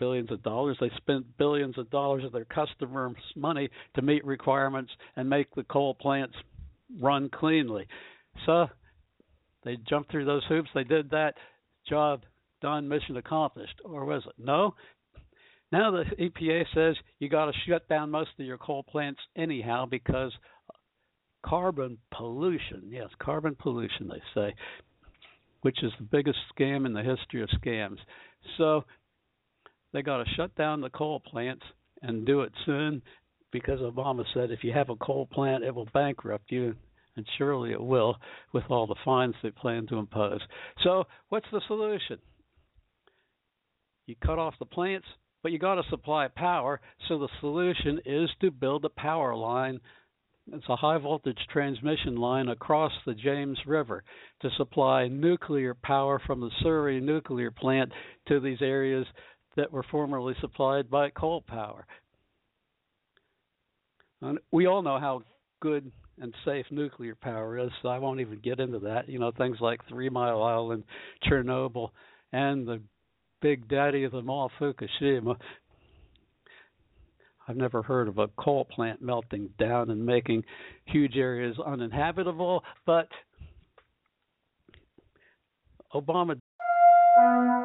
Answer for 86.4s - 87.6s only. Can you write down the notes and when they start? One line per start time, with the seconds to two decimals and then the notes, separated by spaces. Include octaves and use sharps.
86.61 F5
87.16 B3